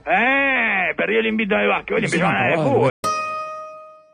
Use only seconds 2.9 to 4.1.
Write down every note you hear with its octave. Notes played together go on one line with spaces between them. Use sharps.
D#5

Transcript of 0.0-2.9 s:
Eh, perdió el invito de básquetbol y Es empezó a ganar de fútbol.